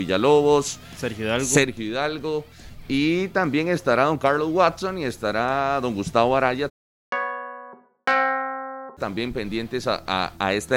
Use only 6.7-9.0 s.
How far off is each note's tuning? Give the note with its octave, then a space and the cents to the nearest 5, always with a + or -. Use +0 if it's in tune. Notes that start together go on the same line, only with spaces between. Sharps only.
B3 -5 C#5 +0
C4 +25 F#5 +0